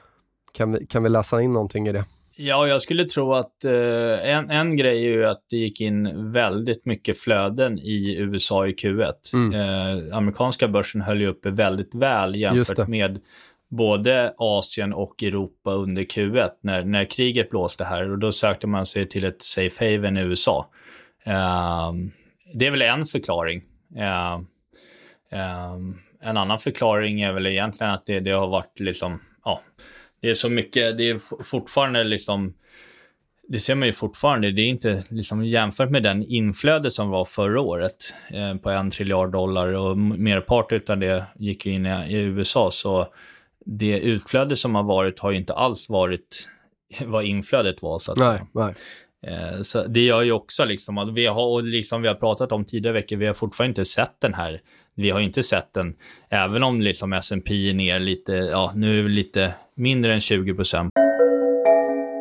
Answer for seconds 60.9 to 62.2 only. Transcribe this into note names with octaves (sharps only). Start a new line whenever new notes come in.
C#4 C#5 E5
B4
C#4
G#4 E5 G#5
C#4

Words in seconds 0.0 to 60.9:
kan, vi, kan vi läsa in någonting i det? Ja, jag skulle tro att eh, en, en grej är ju att det gick in väldigt mycket flöden i USA i Q1. Mm. Eh, amerikanska börsen höll ju uppe väldigt väl jämfört med både Asien och Europa under Q1 när, när kriget blåste här och då sökte man sig till ett safe haven i USA. Ehm, det är väl en förklaring. Ehm, ehm, en annan förklaring är väl egentligen att det, det har varit liksom, ja, det är så mycket, det är fortfarande liksom, det ser man ju fortfarande, det är inte liksom jämfört med den inflöde som var förra året eh, på en triljard dollar och merparten av det gick in i, i USA, så det utflöde som har varit har ju inte alls varit vad inflödet var. Så att nej, nej. Eh, så det gör ju också liksom att vi har, och liksom vi har pratat om tidigare veckor, vi har fortfarande inte sett den här. Vi har inte sett den, även om liksom S&P är ner lite, ja nu är det lite mindre än 20%